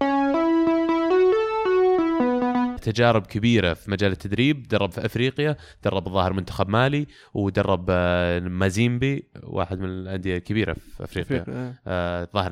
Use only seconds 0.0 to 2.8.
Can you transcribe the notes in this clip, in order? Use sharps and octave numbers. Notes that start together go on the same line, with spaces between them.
C#4
E4
E4
E4
F#4
A4
F#4
E4
B3
B3
B3